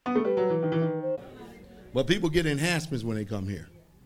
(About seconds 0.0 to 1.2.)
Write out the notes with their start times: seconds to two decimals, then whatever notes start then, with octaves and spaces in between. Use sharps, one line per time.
0.06 B3
0.15 A3
0.24 G3 B4
0.37 F#3
0.50 E3
0.63 D#3
0.72 E3
0.81 D#3
1.01 C5